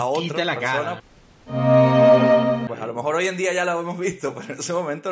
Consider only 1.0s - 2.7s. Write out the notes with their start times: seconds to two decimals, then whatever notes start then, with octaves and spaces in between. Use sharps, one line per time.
1.51 C3 A#3 D#5